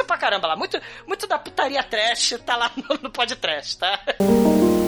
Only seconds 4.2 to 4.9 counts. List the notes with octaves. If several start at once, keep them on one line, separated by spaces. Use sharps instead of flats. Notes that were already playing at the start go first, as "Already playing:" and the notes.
Already playing: G3 G#3
A#3
D#4
D#4
F4